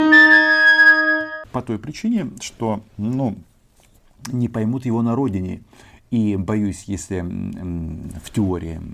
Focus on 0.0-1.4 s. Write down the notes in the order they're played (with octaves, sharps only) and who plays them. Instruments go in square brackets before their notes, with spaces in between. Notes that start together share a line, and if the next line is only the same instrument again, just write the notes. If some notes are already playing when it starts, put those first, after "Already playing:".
Already playing: [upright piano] D#4
[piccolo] A6
G#6